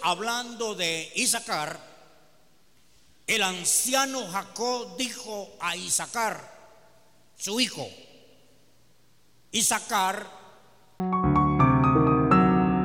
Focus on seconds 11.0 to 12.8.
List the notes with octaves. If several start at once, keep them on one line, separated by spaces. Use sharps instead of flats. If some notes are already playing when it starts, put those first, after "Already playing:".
Already playing: F#3
C#6
D2
C#6
C3 D6
D#6
D#3
D#6
F#3 E6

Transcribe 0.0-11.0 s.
hablando de Isaacar, el anciano Jacob dijo a Isaacar, su hijo, Isaacar